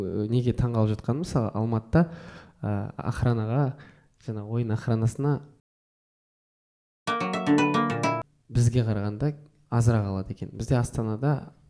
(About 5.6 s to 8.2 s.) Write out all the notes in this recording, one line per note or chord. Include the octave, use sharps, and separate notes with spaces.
A#3
F#3
E5
D3
B4
A#3
A#2
E4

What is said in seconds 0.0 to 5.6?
неге таңғалып жатқаным мысалы алматыда ә, охранаға жаңағы ойын охранасына